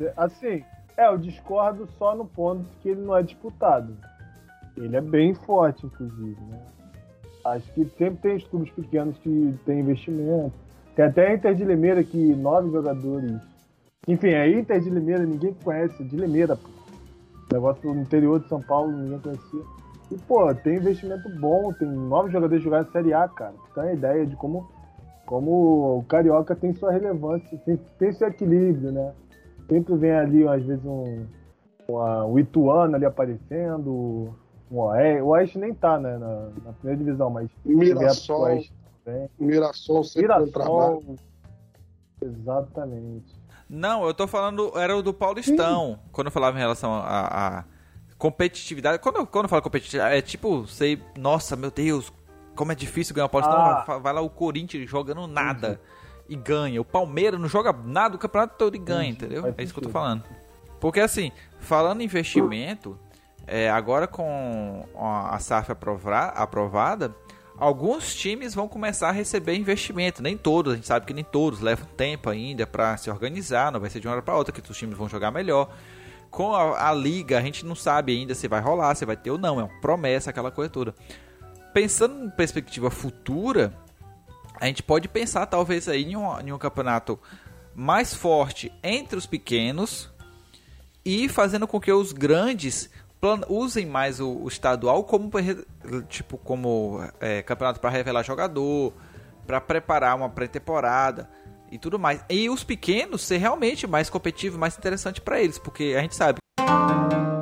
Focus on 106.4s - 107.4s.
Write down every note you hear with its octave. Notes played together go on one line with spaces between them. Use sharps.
C4
F2 D4
D#3
D#3